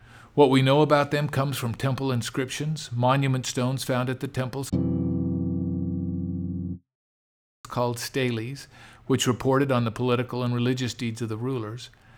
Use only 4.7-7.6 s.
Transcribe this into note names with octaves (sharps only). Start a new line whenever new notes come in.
F#2 C3 E3